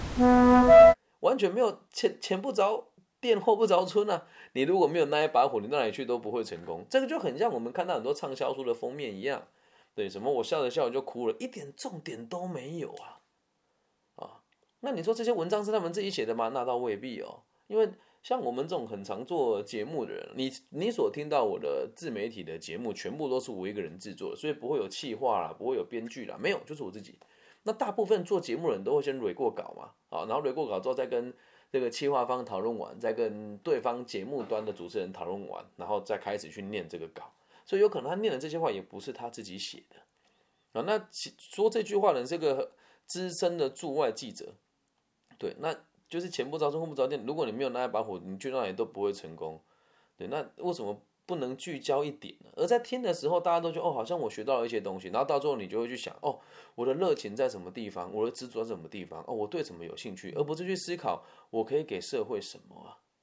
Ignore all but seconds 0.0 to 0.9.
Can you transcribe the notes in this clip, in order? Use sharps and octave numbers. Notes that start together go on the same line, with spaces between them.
B3
E5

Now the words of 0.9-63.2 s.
完全没有前前不着。店后不着村啊！你如果没有那一把火，你到哪里去都不会成功。这个就很像我们看到很多畅销书的封面一样，对什么我笑着笑着就哭了，一点重点都没有啊！那你说这些文章是他们自己写的吗？那倒未必哦。因为像我们这种很常做节目的人，你你所听到我的自媒体的节目，全部都是我一个人制作的，所以不会有企划啦，不会有编剧啦，没有，就是我自己。那大部分做节目的人都会先蕊过稿嘛，啊，然后蕊过稿之后再跟。这个企划方讨论完，再跟对方节目端的主持人讨论完，然后再开始去念这个稿，所以有可能他念的这些话也不是他自己写的啊。那说这句话的人是个资深的驻外记者，对，那就是前不着村后不着店。如果你没有那一把火，你去哪里都不会成功。对，那为什么？不能聚焦一点呢而在听的时候，大家都觉得哦，好像我学到了一些东西，然后到最后你就会去想哦，我的热情在什么地方，我的执着在什么地方哦，我对什么有兴趣，而不是去思考我可以给社会什么啊。